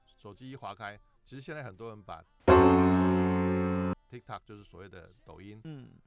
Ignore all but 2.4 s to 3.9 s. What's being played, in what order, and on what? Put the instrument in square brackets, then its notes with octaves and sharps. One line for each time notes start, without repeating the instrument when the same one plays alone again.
[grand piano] F#2 [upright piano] F#3 C4 F#4 A4 C5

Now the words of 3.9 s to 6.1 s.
TikTok 就是所谓的抖音，嗯，